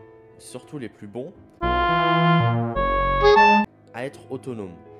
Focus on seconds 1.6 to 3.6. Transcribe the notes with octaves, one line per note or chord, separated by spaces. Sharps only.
B1 F4
E3
A#2
F#1 C#5
G#4
G#3 A5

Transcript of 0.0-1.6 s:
surtout les plus bons